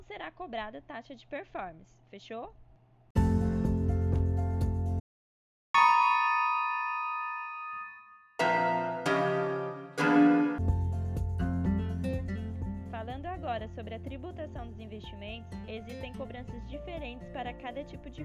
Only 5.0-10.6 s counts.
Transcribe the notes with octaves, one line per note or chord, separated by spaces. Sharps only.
A#5 B5 C#6 D#6 A6 D#7
A#2 F3 C4 B4 E5 A#5
C#3 F3 C#4 G4 D#5
F3 A#3 B3 D4 G#4 B4